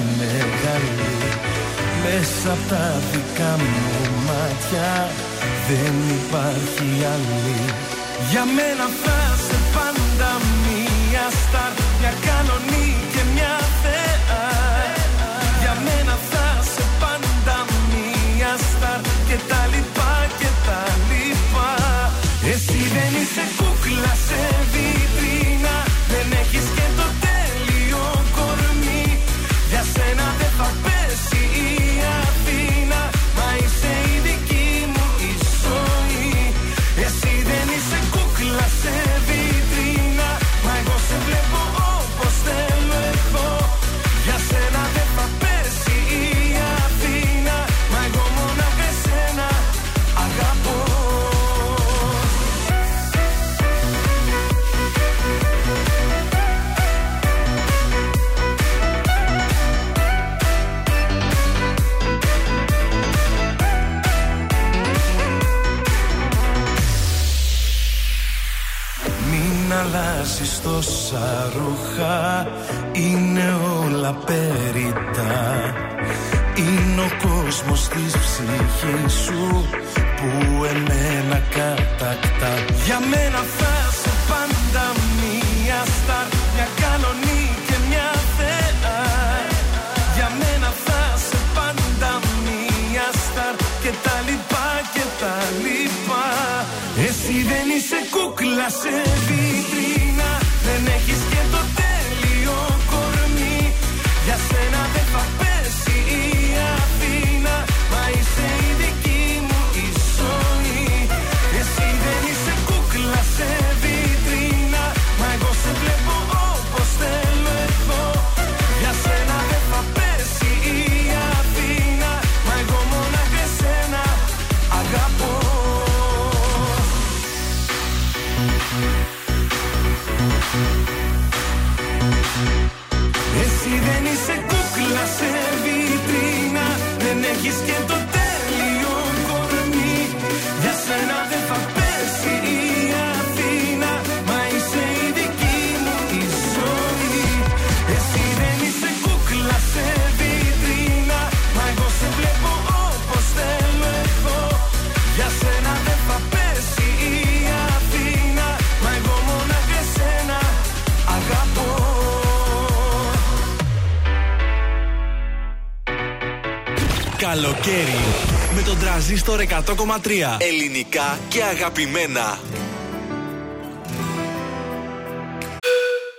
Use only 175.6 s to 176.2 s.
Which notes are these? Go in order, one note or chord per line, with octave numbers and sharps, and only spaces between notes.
B4